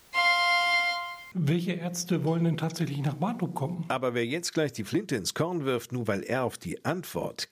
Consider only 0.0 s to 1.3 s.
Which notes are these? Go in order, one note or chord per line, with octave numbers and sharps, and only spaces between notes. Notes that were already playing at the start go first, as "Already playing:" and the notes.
F5 C6